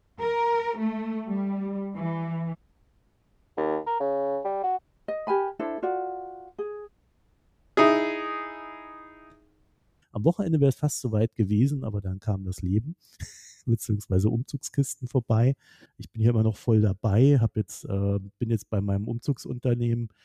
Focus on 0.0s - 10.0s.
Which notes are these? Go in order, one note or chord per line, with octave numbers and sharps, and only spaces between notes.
A#4
A3
G3
E3
D#2
A#4
C#3
G3
F#4
D#5
G4 A#4 G#5 B5
D4 E4 A4 C5
F4 F#4 D5
G#4
D#4 E4 G#4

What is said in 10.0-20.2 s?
Am Wochenende wäre es fast so weit gewesen, aber dann kam das Leben beziehungsweise Umzugskisten vorbei. Ich bin hier immer noch voll dabei, habe jetzt äh, bin jetzt bei meinem Umzugsunternehmen